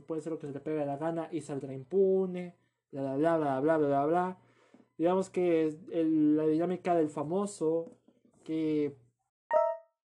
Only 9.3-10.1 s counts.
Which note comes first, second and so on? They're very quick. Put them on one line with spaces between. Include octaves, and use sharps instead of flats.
A#5 D#5 E5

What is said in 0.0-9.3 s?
puede ser lo que se le pegue la gana y saldrá impune, bla bla bla bla bla bla bla. Digamos que la dinámica del famoso que